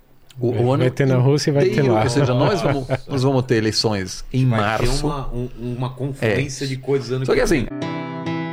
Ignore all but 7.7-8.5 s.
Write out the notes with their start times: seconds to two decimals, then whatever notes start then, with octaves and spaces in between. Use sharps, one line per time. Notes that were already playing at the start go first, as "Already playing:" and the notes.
Already playing: C3 D4
7.82 E3
8.26 E3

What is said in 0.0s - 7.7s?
O, É, vai ter na Rússia e vai ter lá. Ou seja, nós vamos, nós vamos ter eleições em Vai março. ter uma, um- uma confluência de coisas ano Só que assim, vem.